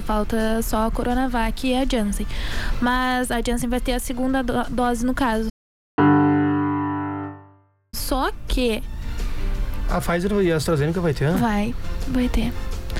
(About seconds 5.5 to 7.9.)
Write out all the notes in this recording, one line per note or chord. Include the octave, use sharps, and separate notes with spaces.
G2 D3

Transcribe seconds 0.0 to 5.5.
Falta só a Coronavac e a Janssen. Mas a Janssen vai ter a segunda do dose no caso.